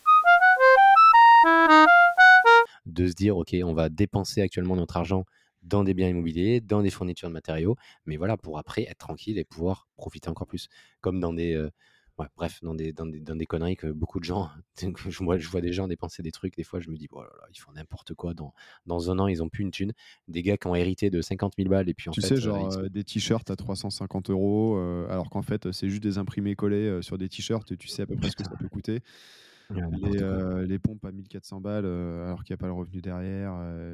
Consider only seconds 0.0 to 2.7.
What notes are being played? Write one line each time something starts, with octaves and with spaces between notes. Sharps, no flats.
D#6
F5
F#5
C5
G5
E6
A#5
E4
D#4
F5
F#5
A#4